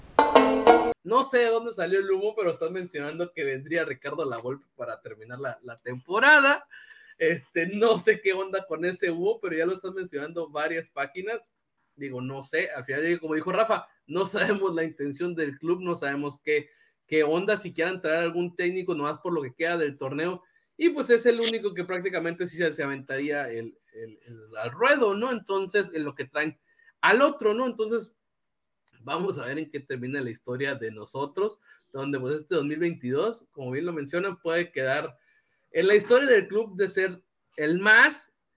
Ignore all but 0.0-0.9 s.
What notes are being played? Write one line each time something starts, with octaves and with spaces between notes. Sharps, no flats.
D4
A3 C4 E5
A#3 E4 F#5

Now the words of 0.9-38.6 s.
No sé de dónde salió el humo, pero están mencionando que vendría Ricardo Lavolpe para terminar la, la temporada. Este, no sé qué onda con ese humo, pero ya lo están mencionando varias páginas. Digo, no sé, al final, como dijo Rafa, no sabemos la intención del club, no sabemos qué, qué onda, si quieran traer algún técnico, nomás por lo que queda del torneo. Y pues es el único que prácticamente sí se, aventaría el, el, al ruedo, ¿no? Entonces, en lo que traen al otro, ¿no? Entonces, vamos a ver en qué termina la historia de nosotros, donde pues este 2022, como bien lo mencionan, puede quedar en la historia del club de ser el más